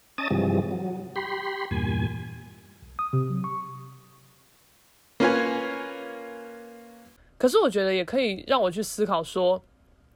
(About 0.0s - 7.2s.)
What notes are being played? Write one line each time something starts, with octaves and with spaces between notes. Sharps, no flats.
C#4 D#5 A5 D#6 A6
G2 C3 E3 F3 G3 G#3
F#3
G4 B5 C6
E2 G2 A#2 G#5
B1
D#6
C3
F#3
C#6
A#3 C#4 F4 B4 C#5 G#5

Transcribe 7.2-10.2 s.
可是我觉得也可以让我去思考说，